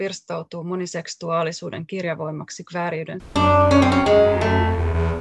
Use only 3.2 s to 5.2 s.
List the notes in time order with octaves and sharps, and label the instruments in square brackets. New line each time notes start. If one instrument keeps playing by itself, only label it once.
[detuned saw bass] F#2 [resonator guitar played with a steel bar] D4
[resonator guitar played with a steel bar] C#4
C4
C#4
[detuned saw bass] F#2 [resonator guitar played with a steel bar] G#3
[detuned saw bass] F#2
F2
[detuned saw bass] F#2 [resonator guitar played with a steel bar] A3
[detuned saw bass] F2
E2
E2